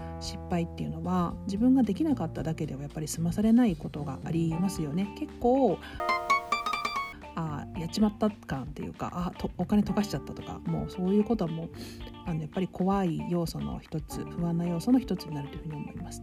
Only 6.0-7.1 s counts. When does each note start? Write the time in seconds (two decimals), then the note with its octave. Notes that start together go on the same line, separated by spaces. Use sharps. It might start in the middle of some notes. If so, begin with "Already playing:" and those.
Already playing: F4 A#4 D#5
6.09 C6
6.30 C#6
6.52 D6
6.66 D#6
6.73 D6
6.85 D6
6.96 C#6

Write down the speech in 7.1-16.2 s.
あやっちまった感っていうかあとお金溶かしちゃったとかもうそういうことはもうあのやっぱり怖い要素の一つ不安な要素の一つになるというふうに思います。